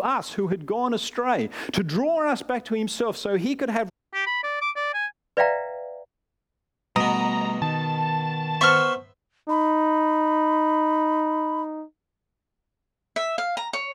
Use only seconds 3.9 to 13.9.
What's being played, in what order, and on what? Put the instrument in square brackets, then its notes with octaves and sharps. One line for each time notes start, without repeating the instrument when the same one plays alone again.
[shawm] G4
B5
D5
D6
D5
G#5
[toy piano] B4 D5 E5 F5 G5 A#5
[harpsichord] B2 B3 [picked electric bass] G3 A3 [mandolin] D#5 [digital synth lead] A#5
[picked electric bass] D#3 [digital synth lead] A5
[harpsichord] B3 C5 E5 [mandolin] C#6 F6
[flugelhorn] D#4 [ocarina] B5
[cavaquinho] E5
F5
A#5
C#5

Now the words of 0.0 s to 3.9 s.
us who had gone astray, to draw us back to himself so he could have